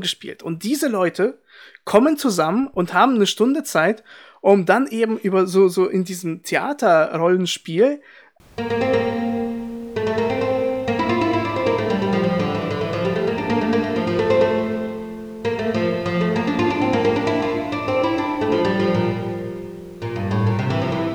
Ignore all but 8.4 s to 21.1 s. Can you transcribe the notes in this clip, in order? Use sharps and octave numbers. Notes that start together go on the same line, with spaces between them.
A#3
A#3
C4
A#3
A3
A3
A#3
C4
C4
A#3
E4
F4
E4
E4
D4
C4
A#3
A3
G3
G3
F3
F3
D3
E3
D3
E3
F3
G3
A3
A#3
D4
A#3
A3
A#3
A3
F3
F3
A3
C4
A3
A#3
A3
F3
F3
A3
A#3
D4
F4
D4
C4
A#3
A#3
D4
E4
F4
D4
C4
E4
D4
A3
F3
G3
F3
A#2
A#2
G2
A2
A#2
C3
E3
F3
E3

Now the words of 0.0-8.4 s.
gespielt. Und diese Leute kommen zusammen und haben eine Stunde Zeit, um dann eben über so, so in diesem Theaterrollenspiel